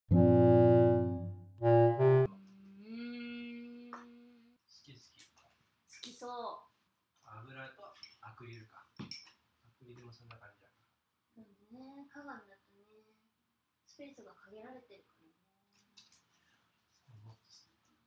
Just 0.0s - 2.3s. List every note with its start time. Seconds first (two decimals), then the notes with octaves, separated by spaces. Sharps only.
0.11 G2 A#2 F3 C4
1.61 A#2
1.98 C3